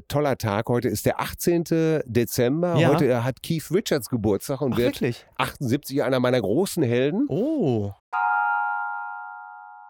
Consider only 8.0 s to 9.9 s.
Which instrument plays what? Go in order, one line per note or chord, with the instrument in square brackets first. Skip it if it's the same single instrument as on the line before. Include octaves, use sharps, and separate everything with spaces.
[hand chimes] F#5 G#5 A#5 C6 D#6 F6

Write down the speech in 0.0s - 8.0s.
toller Tag. Heute ist der 18. Dezember. Ja. Heute hat Keith Richards Geburtstag und Ach, wird wirklich? 78 einer meiner großen Helden. Oh,